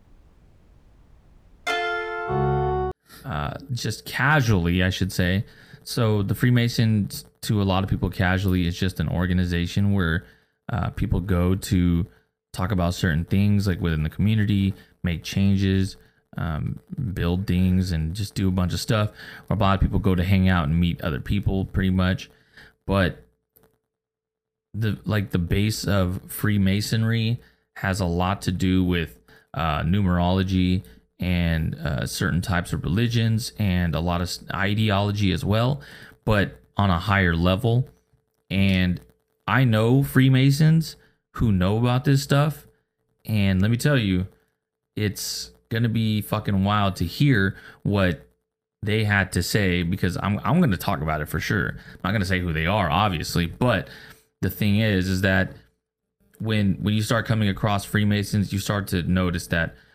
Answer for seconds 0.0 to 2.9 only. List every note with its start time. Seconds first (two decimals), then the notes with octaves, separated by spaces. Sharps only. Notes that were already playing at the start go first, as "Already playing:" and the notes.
1.67 F4 A4 F5
2.28 C#2 F#4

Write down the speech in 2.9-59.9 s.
uh, just casually, I should say. So the Freemasons, to a lot of people, casually is just an organization where uh, people go to talk about certain things, like within the community, make changes, um, build things, and just do a bunch of stuff. Or a lot of people go to hang out and meet other people, pretty much. But the like the base of Freemasonry has a lot to do with uh, numerology and uh, certain types of religions and a lot of ideology as well, but on a higher level. And I know Freemasons who know about this stuff, and let me tell you, it's gonna be fucking wild to hear what they had to say because I'm I'm going to talk about it for sure. I'm not going to say who they are, obviously, but the thing is, is that when when you start coming across Freemasons, you start to notice that